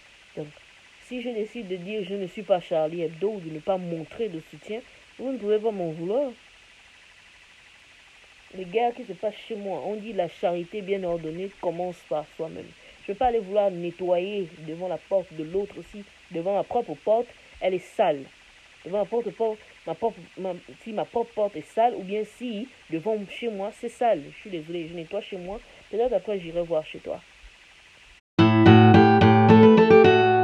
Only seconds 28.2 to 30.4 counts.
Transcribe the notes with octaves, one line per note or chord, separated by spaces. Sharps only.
A2 E4
A2 F#4
A2 G4
A2 G4
A3 A4
B4
A3 A4
G4
A2 F#4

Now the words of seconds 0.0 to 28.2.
Donc, si je décide de dire je ne suis pas Charlie Hebdo ou de ne pas montrer de soutien, vous ne pouvez pas m'en vouloir. Les guerres qui se passent chez moi, on dit la charité bien ordonnée commence par soi-même. Je ne vais pas aller vouloir nettoyer devant la porte de l'autre aussi, devant ma propre porte, elle est sale. Devant ma porte, ma porte si ma propre porte est sale, ou bien si devant chez moi c'est sale, je suis désolé, je nettoie chez moi, Peut-être après, j'irai voir chez toi.